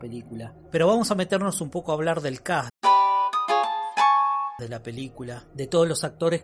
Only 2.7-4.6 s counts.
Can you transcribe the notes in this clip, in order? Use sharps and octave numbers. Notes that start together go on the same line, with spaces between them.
G4 B4 D5 B5
D#6
F4 G#4 C#5
A5
G#5 A5 B5 C#6